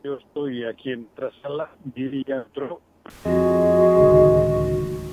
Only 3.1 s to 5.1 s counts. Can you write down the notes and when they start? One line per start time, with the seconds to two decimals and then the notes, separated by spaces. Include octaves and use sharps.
3.26 F2 G#3 F#4
3.98 D1 C#2 D#3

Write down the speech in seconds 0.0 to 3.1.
Yo estoy aquí en Trasala, Viri ya entró,